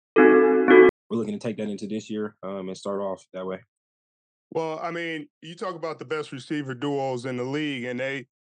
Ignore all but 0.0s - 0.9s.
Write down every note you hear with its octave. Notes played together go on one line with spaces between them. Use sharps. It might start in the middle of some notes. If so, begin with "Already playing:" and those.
C4 D#4 F#4 A4
C4 D#4 F#4 A4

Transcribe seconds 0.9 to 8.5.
we're looking to take that into this year um, and start off that way. Well, I mean, you talk about the best receiver duos in the league, and they